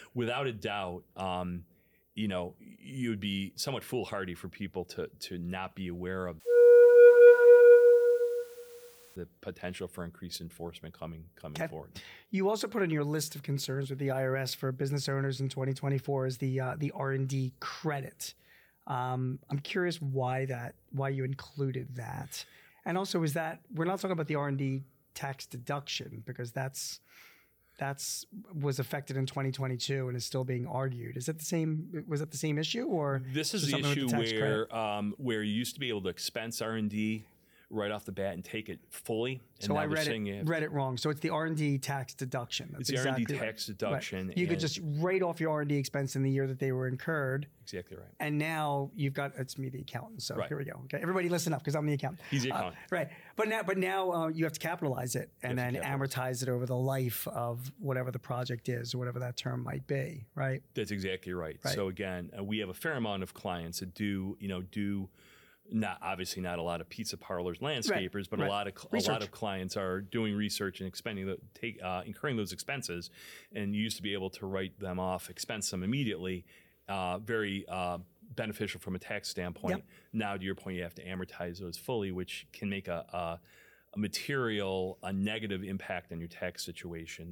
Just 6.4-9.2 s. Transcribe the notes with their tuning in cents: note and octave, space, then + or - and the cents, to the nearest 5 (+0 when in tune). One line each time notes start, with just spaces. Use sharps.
B4 -45